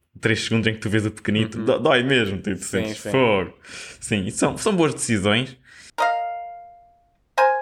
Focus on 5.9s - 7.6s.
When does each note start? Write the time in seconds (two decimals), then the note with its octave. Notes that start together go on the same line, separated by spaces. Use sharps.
5.98 A#4 D#5 F5
7.38 A#4 C5 G#5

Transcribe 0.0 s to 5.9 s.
3 segundos em que tu vês o pequenito, uhum. dói mesmo, tipo, sim, sentes sim. fogo. Sim, são, são boas decisões.